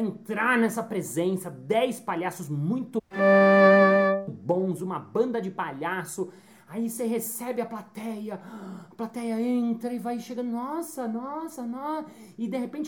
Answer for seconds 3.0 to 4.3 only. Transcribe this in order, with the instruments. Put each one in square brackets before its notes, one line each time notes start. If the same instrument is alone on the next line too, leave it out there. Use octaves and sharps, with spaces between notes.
[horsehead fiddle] G3 D5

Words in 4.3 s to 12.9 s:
bons, uma banda de palhaço. Aí você recebe a plateia, a plateia entra e vai chegando, nossa, nossa, nossa. E de repente,